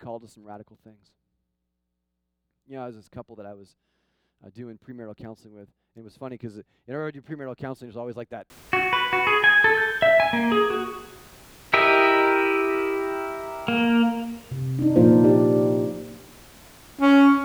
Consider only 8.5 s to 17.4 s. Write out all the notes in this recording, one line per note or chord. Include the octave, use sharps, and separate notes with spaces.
F#4
B4
F#4
G#4
G#5
A4
G6
E5
G#5
A#3
G#4
F#4
E4 G4 A#4 D#5 E5
A#3
C3
D4 D#4
A#2 F3 A#3 D4 F4 C5
D#4 G4 D5
C#4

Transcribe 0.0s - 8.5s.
called to some radical things. You know, I was this couple that I was uh, doing premarital counseling with. And it was funny because, you know, I do premarital counseling, there's always like that